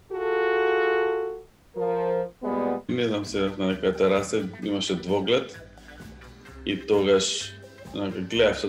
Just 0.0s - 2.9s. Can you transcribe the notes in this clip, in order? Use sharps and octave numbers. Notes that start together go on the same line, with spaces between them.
F4 F#4 G#4 A4
F3 A#4
A#2 G3 G#3 B3